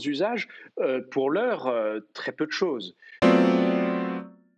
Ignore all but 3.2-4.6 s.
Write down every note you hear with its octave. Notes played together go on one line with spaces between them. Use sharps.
F#3 A3 B3 C4 F4 D5